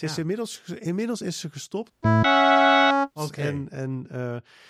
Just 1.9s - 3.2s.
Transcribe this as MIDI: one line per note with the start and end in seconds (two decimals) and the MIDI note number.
2.04 2.23 45
2.04 2.22 64
2.24 3.03 61
2.24 2.90 76
2.24 2.90 78